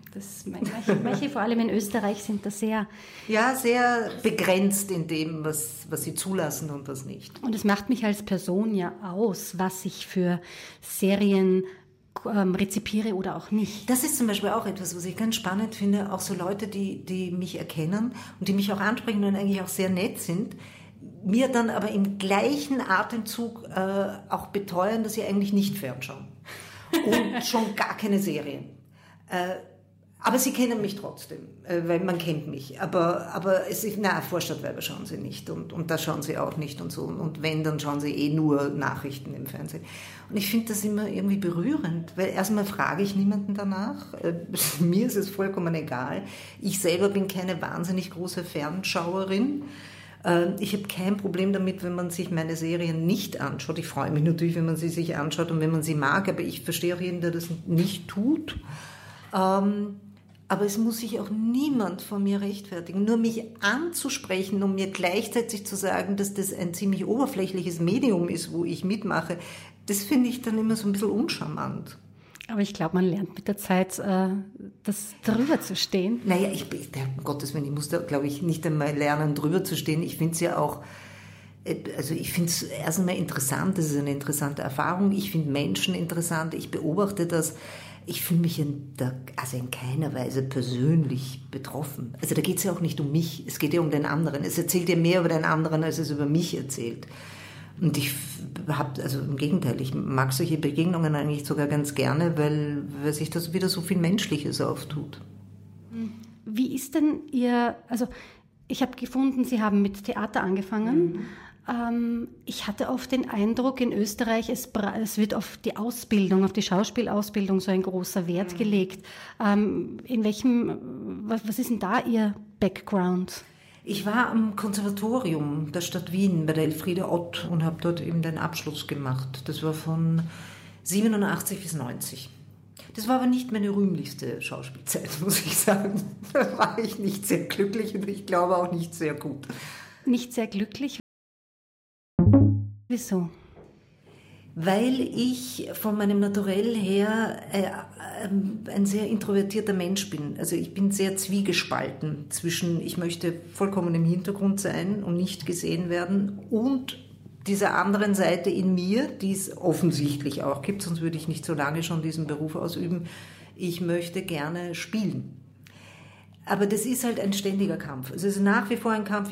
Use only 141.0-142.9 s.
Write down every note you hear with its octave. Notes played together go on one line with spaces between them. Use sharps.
F3
G#2
C#4
G#2